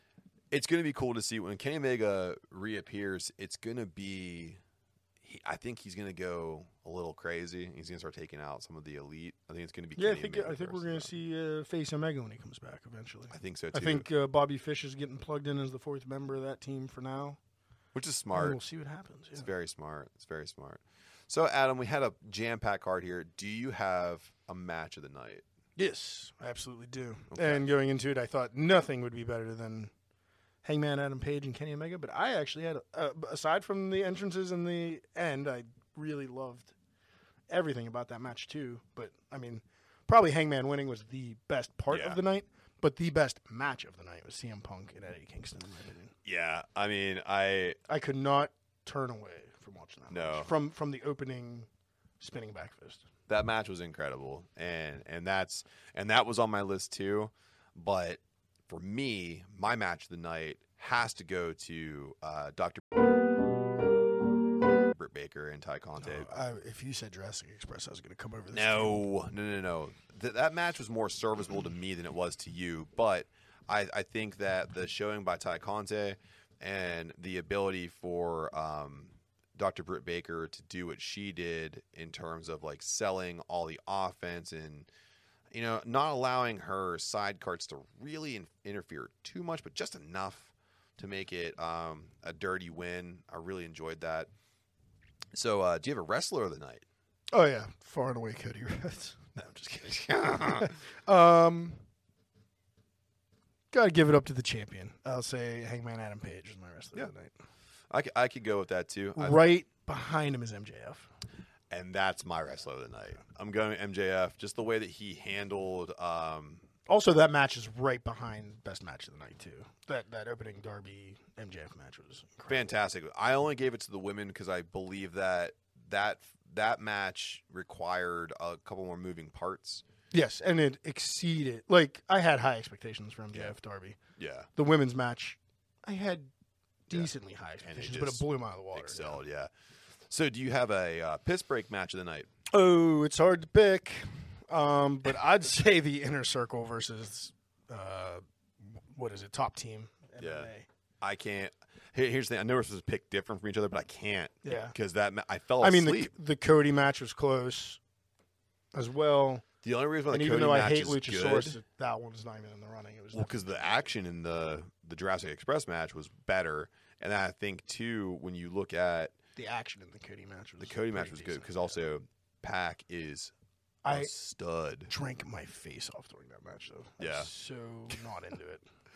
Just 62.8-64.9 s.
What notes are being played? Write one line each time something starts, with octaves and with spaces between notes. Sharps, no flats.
A#4
A#2 G3 B3 B4
B2 G3
A#2 G3 A#3 A#4
A#2 G3
A#2 G3 B3 B4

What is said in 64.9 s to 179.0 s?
Britt Baker and Tay Conti. I, if you said Jurassic Express, I was going to come over this. No, no, no, no. Th- that match was more serviceable to me than it was to you. But I, I think that the showing by Tay Conti and the ability for um, Dr. Britt Baker to do what she did in terms of like selling all the offense and you know, not allowing her side cards to really in- interfere too much, but just enough to make it um, a dirty win. I really enjoyed that. So, uh, do you have a wrestler of the night? Oh yeah, far and away Cody Rhodes. No, I'm just kidding. Um, Got to give it up to the champion. I'll say Hangman Adam Page is my wrestler of the night. I, c- I could go with that too. I- Right behind him is MJF. and that's my wrestler of the night. I'm going MJF. Just the way that he handled. Um, Also, that match is right behind best match of the night too. That that opening Darby MJF match was incredible. fantastic. I only gave it to the women because I believe that that that match required a couple more moving parts. Yes, and it exceeded. Like I had high expectations for MJF Darby. Yeah, The women's match, I had decently high expectations, but it blew him out of the water. excelled. Yeah. So, do you have a uh, piss break match of the night? Oh, it's hard to pick, um, but I'd say the inner circle versus uh, what is it? Top team. MMA. Yeah. I can't. Here, here's the thing. I know we're supposed to pick different from each other, but I can't. Yeah. Because that ma- I fell I mean, asleep. the, the Cody match was close as well. The, only reason why And the even Cody though I match hate is Luchasaurus, good, that one's not even in the running. It was well, because the action in the the Jurassic Express match was better, and I think too when you look at the action in the Cody match was the Cody match was good because also Pac is I stud. drank my face off during that match though. I was Yeah. so not into it.